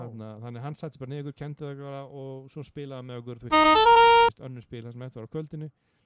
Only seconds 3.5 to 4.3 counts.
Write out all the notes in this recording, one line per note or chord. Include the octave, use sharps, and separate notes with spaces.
D#4
D#4
A4
A#4
A#4